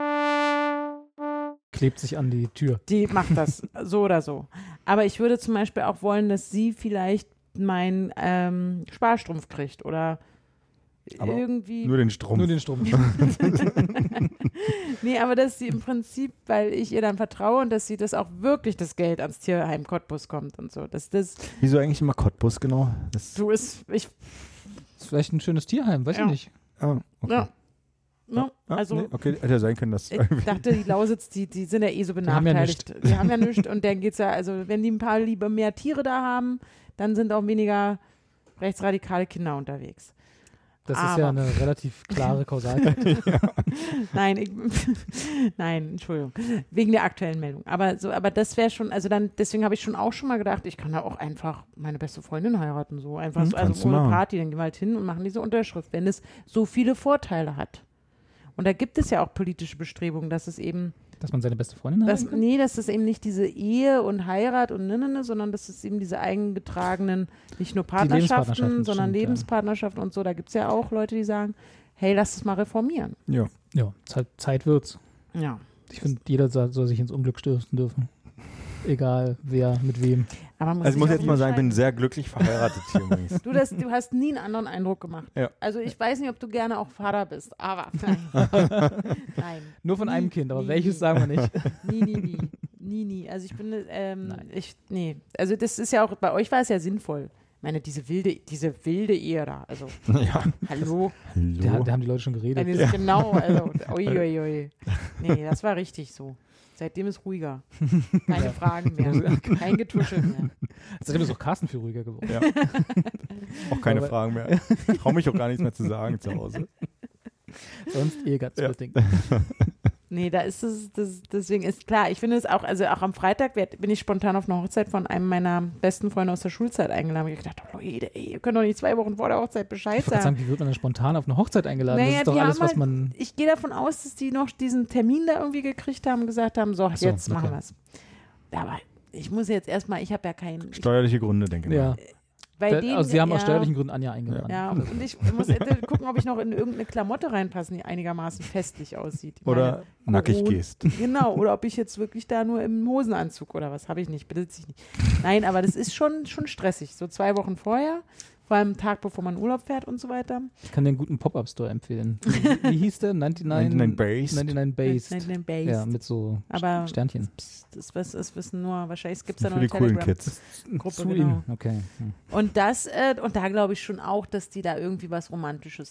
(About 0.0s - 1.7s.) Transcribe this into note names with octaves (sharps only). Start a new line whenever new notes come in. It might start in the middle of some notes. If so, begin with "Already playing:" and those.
Already playing: D4
D4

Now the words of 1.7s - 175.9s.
Die klebt sich an die Tür. Die macht das so oder so. Aber ich würde zum Beispiel auch wollen, dass sie vielleicht meinen ähm, Sparstrumpf kriegt oder Aber irgendwie. Nur den Strom. Nur den Strom. Nee, aber dass sie im Prinzip, weil ich ihr dann vertraue und dass sie das auch wirklich das Geld ans Tierheim Cottbus kommt und so. Dass das, Wieso eigentlich immer Cottbus genau? Das, du ist, ich, ist vielleicht ein schönes Tierheim, weiß Ja. ich nicht. ah, okay. ja. Ne? Ah, Also, nee, okay, hätte ja sein können, dass ich dachte, die Lausitz, die, die sind ja eh so ja benachteiligt. Die haben ja nichts. Und dann geht's ja, also wenn die ein paar lieber mehr Tiere da haben, dann sind auch weniger rechtsradikale Kinder unterwegs. Das ist ja Aber- eine relativ klare Kausalkette. Nein, ich, nein, Entschuldigung, wegen der aktuellen Meldung. Aber so, aber das wäre schon, also dann, deswegen habe ich schon auch schon mal gedacht, ich kann da auch einfach meine beste Freundin heiraten, so einfach, Hm, so, also ohne machen. Party, dann gehen wir halt hin und machen diese Unterschrift, wenn es so viele Vorteile hat. Und da gibt es ja auch politische Bestrebungen, dass es eben, Dass man seine beste Freundin hat. dass, nee, dass es eben nicht diese Ehe und Heirat und ne, ne, ne, sondern dass es eben diese eingetragenen, nicht nur Lebenspartnerschaften, Partnerschaften, sondern stimmt, ja. Lebenspartnerschaften und so, da gibt es ja auch Leute, die sagen, hey, lass es mal reformieren. Ja. Ja, Zeit, Zeit wird's. Ja. Ich finde, jeder soll sich ins Unglück stürzen dürfen. Egal, wer, mit wem. Also ich muss jetzt mal sagen, ich bin sehr glücklich verheiratet hier übrigens. Du, das, du hast nie einen anderen Eindruck gemacht. Ja. Also ich weiß nicht, ob du gerne auch Vater bist, aber nein. nein. Nur von Nie, einem Kind, aber nie, welches nie. sagen wir nicht. Nie, nie, nie. Nie, nie. Also ich bin, ähm, Nein. ich, nee. Also das ist ja auch, bei euch war es ja sinnvoll. Ich meine, diese wilde, diese wilde Ehe da, also Ja. hallo. Da, Hallo. da haben die Leute schon geredet. Ja. Genau, also uiuiui. Nee, das war richtig so. Seitdem ist ruhiger. Keine Fragen mehr. Kein Getuschel mehr. Seitdem ist auch Carsten viel ruhiger geworden. Ja. auch keine Aber- Fragen mehr. Ich traue mich auch gar nichts mehr zu sagen zu Hause. Sonst eh ganz Ja. bedingt. Nee, da ist es, das, deswegen ist klar, ich finde es auch, also auch am Freitag werd, bin ich spontan auf eine Hochzeit von einem meiner besten Freunde aus der Schulzeit eingeladen. Ich dachte, oh, Leute, ey, ihr könnt doch nicht zwei Wochen vor der Hochzeit Bescheid Ich wollte sagen. sagen, wie wird man denn spontan auf eine Hochzeit eingeladen? Naja, das ist doch alles, haben was halt- man. Ich gehe davon aus, dass die noch diesen Termin da irgendwie gekriegt haben und gesagt haben, so, so, jetzt machen okay. wir es. Aber ich muss jetzt erstmal, ich habe ja keinen. Ich, Steuerliche Gründe, denke ich Ja. mal. Bei Da, denen, also sie haben ja, aus steuerlichen Gründen Anja eingeladen. Ja, und ich muss gucken, ob ich noch in irgendeine Klamotte reinpasse, die einigermaßen festlich aussieht. Ich Oder meine, nackig Corona- gehst. Genau, oder ob ich jetzt wirklich da nur im Hosenanzug oder was habe ich nicht, besitze ich nicht. Nein, aber das ist schon, schon stressig. So zwei Wochen vorher, vor allem einen Tag, bevor man in Urlaub fährt und so weiter. Ich kann dir einen guten Pop-Up-Store empfehlen. Wie, wie hieß der? 99, 99 Based. 99 Based. Nein, nein, Based. Ja, mit so Aber Sternchen. Das, was, das wissen nur, wahrscheinlich gibt es da noch die eine coolen Telegram. Kids. Gruppe, Zu genau. ihm. Okay. Hm. Und das, äh, und da glaube ich schon auch, dass die da irgendwie was Romantisches